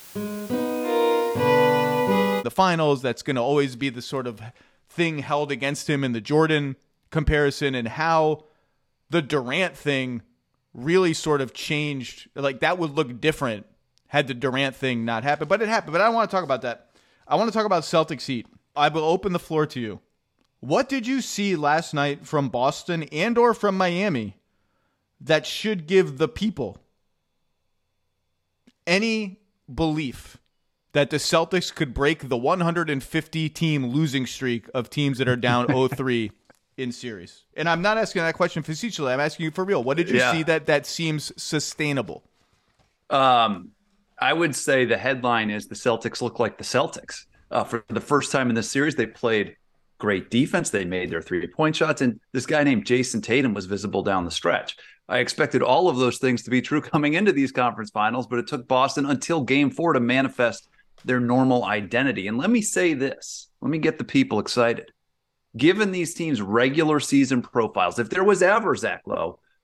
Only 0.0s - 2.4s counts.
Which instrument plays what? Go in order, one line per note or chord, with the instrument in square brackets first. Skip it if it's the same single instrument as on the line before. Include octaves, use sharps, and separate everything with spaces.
[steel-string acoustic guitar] G#3
B3 D#4
[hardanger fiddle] F4 A#4
[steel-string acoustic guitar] B2 D3 B3 [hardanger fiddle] D4 B4
[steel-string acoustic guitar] G3 [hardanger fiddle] G#4 B4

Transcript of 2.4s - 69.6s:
the finals that's going to always be the sort of thing held against him in the Jordan comparison and how the Durant thing really sort of changed. Like that would look different had the Durant thing not happened, but it happened. But I don't want to talk about that. I want to talk about Celtics Heat. I will open the floor to you. What did you see last night from Boston and or from Miami that should give the people any belief that the Celtics could break the 150 team losing streak of teams that are down 0-3 in series? And I'm not asking that question facetiously. I'm asking you for real. What did you yeah. see that that seems sustainable? Um, I would say the headline is the Celtics look like the Celtics. Uh, for the first time in this series, they played great defense. They made their three point shots, and this guy named Jayson Tatum was visible down the stretch. I expected all of those things to be true coming into these conference finals, but it took Boston until game four to manifest their normal identity. And let me say this let me get the people excited. Given these teams' regular season profiles, if there was ever, Zach Lowe,